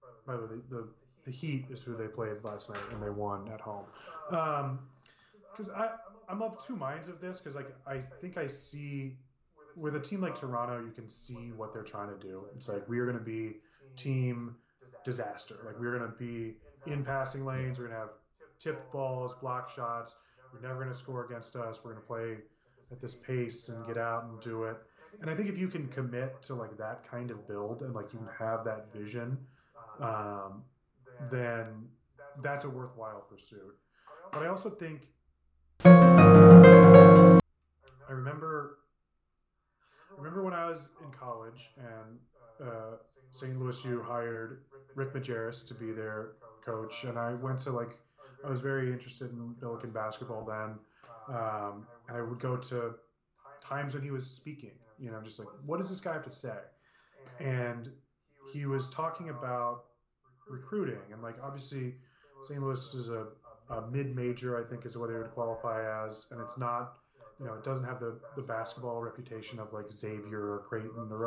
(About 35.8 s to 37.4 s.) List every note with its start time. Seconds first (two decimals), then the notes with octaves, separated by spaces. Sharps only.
35.85 F3 C#5
36.01 C4
36.17 G#1 D#5
36.34 G#1
36.50 F3
36.63 F3 C5
36.72 C#5
36.82 G#1
36.94 C#5
36.99 C4
37.15 C4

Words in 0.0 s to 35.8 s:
by the way, the the Heat is who they played last night, and they won at home. Because um, I I'm of two minds of this because like I think I see with a team like Toronto, you can see what they're trying to do. It's like we are going to be team disaster. Like we're going to be in passing lanes. We're going to have tipped balls, block shots. We're never going to score against us. We're going to play at this pace and get out and do it. And I think if you can commit to like that kind of build and like you can have that vision, um, then that's a worthwhile pursuit. But I also think